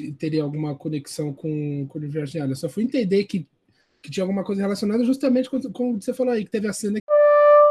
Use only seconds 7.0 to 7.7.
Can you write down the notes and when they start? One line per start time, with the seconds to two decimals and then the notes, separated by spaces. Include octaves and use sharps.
7.11 D5